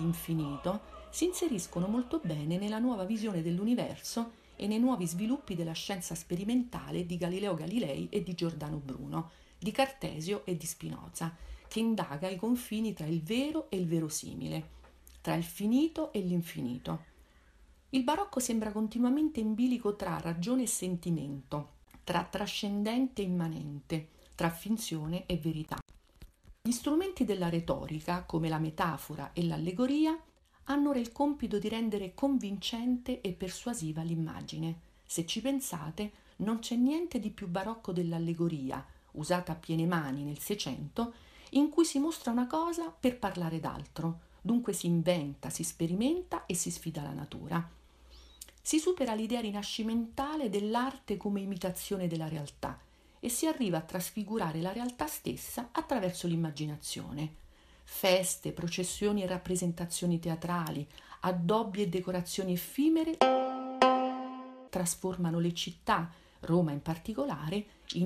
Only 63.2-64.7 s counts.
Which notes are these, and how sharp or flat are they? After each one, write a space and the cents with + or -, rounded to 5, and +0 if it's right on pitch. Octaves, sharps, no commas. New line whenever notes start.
C4 -5
C4 -20